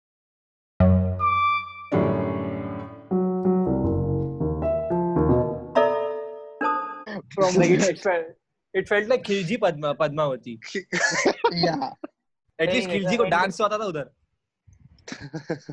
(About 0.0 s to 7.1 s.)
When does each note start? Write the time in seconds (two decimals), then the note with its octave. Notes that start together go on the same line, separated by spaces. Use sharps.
0.80 F#2
1.21 D6
1.92 F#2 A2 D3 G3 C#4 D4
3.11 F#3
3.45 F#3
3.66 C2
3.84 F#1
4.40 D#2
4.62 E5
4.90 F3
5.16 D#2
5.29 B2
5.75 A4 A#4 D5 E5 A#5 B5
6.61 D4 A#4 C5 A5 D#6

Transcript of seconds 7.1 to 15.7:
from it felt like Khilji Padma Padmavati yeah. At least नहीं, खिलजी को ऐसा- डांस तो आता था उधर